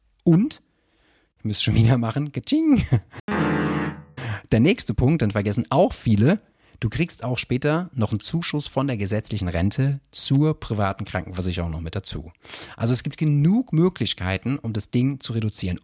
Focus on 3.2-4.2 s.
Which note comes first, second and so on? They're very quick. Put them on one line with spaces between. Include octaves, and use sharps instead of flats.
G#3 E2 F3 D#3 D3